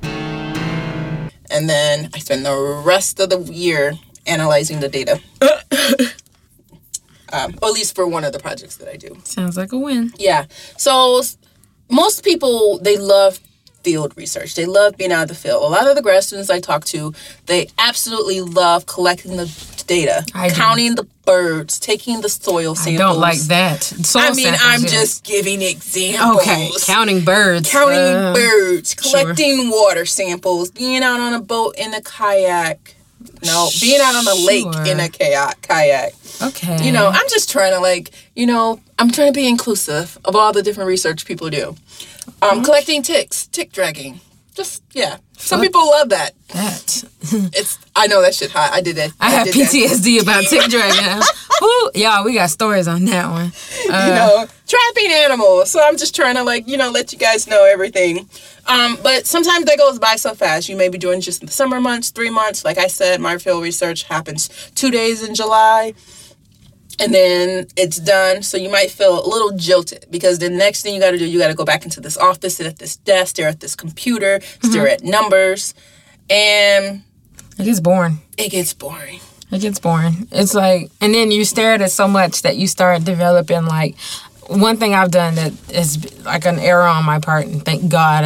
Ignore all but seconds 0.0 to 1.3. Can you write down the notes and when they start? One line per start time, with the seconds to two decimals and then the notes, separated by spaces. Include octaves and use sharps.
0.03 D#3 F#3 A3 C#4
0.55 C3 E3 F#3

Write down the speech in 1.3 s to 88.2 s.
and then I spend the rest of the year analyzing the data. um, at least for one of the projects that I do. Sounds like a win. Yeah. So most people they love field research. They love being out of the field. A lot of the grad students I talk to, they absolutely love collecting the data, I do. counting the birds, taking the soil samples. I don't like that. Soil I mean, samples, I'm yes. just giving examples. Okay, counting birds. Counting Uh, birds, sure. collecting water samples, being out on a boat in a kayak. No, being out on a lake in a kayak. Kayak. Okay. You know, I'm just trying to like, you know, I'm trying to be inclusive of all the different research people do. Um, collecting ticks, tick dragging. Just yeah. Some Fuck. people love that. that. It's I know that shit hot. I did it. I have did that. PTSD about tick dragging. Woo, y'all, we got stories on that one. you know, trapping animals. So I'm just trying to like, you know, let you guys know everything. Um, but sometimes that goes by so fast. You may be doing just the summer months, three months. Like I said, my field research happens two days in July. And then it's done. So you might feel a little jilted because the next thing you got to do, you got to go back into this office, sit at this desk, stare at this computer, mm-hmm. stare at numbers. And It gets boring. it gets boring. It gets boring. It's like, and then you stare at it so much that you start developing like. One thing I've done that is like an error on my part, and thank God